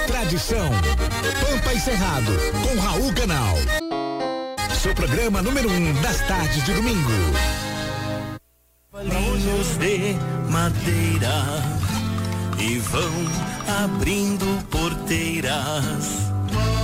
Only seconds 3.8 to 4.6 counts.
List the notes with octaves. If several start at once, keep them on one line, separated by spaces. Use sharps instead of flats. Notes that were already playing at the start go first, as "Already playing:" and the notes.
Already playing: E4
C#3
C4